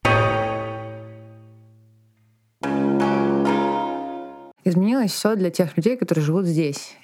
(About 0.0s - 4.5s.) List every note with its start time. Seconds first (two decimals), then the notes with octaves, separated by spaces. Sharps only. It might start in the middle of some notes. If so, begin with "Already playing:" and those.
0.05 A2 G4 C#5 D#5
2.63 C#2 C#3
3.00 F#3 C#4 G4
3.45 C#3 D#4 F4